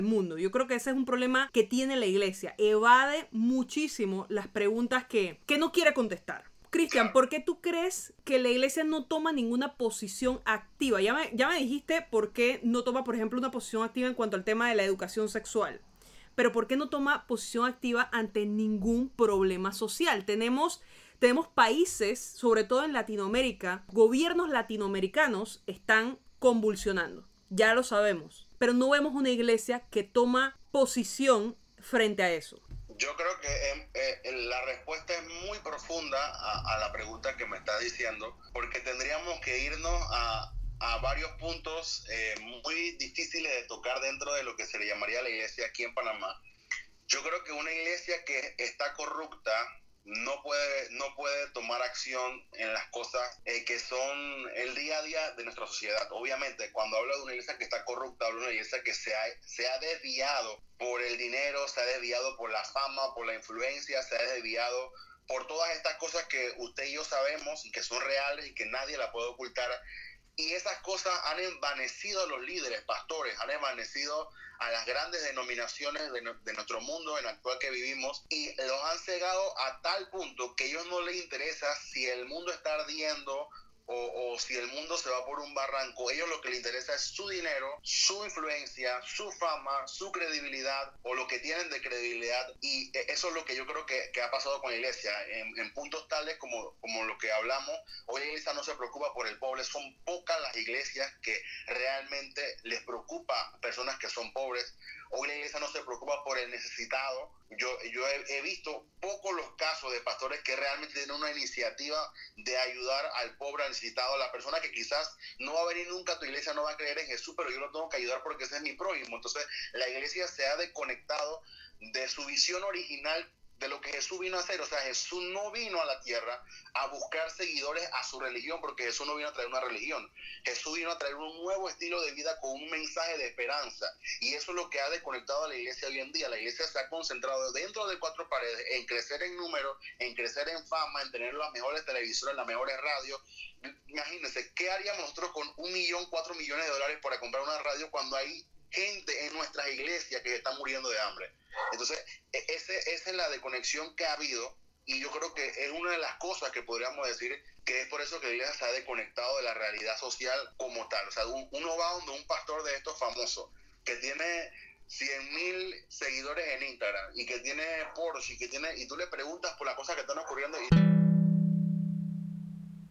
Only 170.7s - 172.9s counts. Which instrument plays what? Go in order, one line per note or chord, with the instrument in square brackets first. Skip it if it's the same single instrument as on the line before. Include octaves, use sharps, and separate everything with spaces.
[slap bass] E3 G3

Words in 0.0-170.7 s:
mundo. Yo creo que ese es un problema que tiene la iglesia. Evade muchísimo las preguntas que, que no quiere contestar. Cristian, ¿por qué tú crees que la iglesia no toma ninguna posición activa? Ya me, ya me dijiste por qué no toma, por ejemplo, una posición activa en cuanto al tema de la educación sexual. Pero ¿por qué no toma posición activa ante ningún problema social? Tenemos, tenemos países, sobre todo en Latinoamérica, gobiernos latinoamericanos están convulsionando. Ya lo sabemos. Pero no vemos una iglesia que toma posición frente a eso. Yo creo que eh, eh, la respuesta es muy profunda a, la pregunta que me está diciendo, porque tendríamos que irnos a, a varios puntos eh, muy difíciles de tocar dentro de lo que se le llamaría la iglesia aquí en Panamá. Yo creo que una iglesia que está corrupta no puede, no puede tomar acción en las cosas eh, que son el día a día de nuestra sociedad. Obviamente, cuando hablo de una iglesia que está corrupta, hablo de una iglesia que se ha, se ha desviado por el dinero, se ha desviado por la fama, por la influencia, se ha desviado por todas estas cosas que usted y yo sabemos y que son reales y que nadie la puede ocultar y esas cosas han envanecido a los líderes, pastores, han envanecido a las grandes denominaciones de, nuestro mundo en el actual que vivimos y los han cegado a tal punto que a ellos no les interesa si el mundo está ardiendo o, si el mundo se va por un barranco, ellos lo que les interesa es su dinero, su influencia, su fama, su credibilidad o lo que tienen de credibilidad. Y e, eso es lo que yo creo que, ha pasado con la iglesia. En, en, puntos tales como, como lo que hablamos, hoy la iglesia no se preocupa por el pobre. Son pocas las iglesias que realmente les preocupa personas que son pobres. Hoy la iglesia no se preocupa por el necesitado. Yo, yo he, visto pocos los casos de pastores que realmente tienen una iniciativa de ayudar al pobre, al necesitado, a la persona que quizás no va a venir nunca a tu iglesia, no va a creer en Jesús, pero yo lo tengo que ayudar porque ese es mi prójimo. Entonces la iglesia se ha desconectado de su visión original de lo que Jesús vino a hacer. O sea, Jesús no vino a la tierra a buscar seguidores a su religión, porque Jesús no vino a traer una religión. Jesús vino a traer un nuevo estilo de vida con un mensaje de esperanza. Y eso es lo que ha desconectado a la iglesia hoy en día. La iglesia se ha concentrado dentro de cuatro paredes en crecer en número, en crecer en fama, en tener las mejores televisoras, las mejores radios. Imagínense, ¿qué haríamos nosotros con un millón, cuatro millones de dólares para comprar una radio cuando hay gente en nuestras iglesias que están muriendo de hambre? Entonces, e, ese, esa es la desconexión que ha habido y yo creo que es una de las cosas que podríamos decir que es por eso que la iglesia se ha desconectado de la realidad social como tal. O sea, uno va donde un pastor de estos famosos que tiene 100 mil seguidores en Instagram y que tiene Porsche y que tiene y tú le preguntas por las cosas que están ocurriendo y